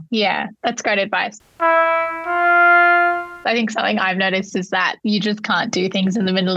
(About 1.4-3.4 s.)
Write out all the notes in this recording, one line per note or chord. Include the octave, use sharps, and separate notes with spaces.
E4
F4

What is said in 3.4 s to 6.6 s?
I think something I've noticed is that you just can't do things in the middle